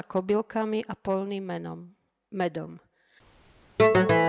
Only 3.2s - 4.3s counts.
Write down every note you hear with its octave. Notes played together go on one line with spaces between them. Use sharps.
A3
F#3
E3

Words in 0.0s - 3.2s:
kobylkami a polným menom, medom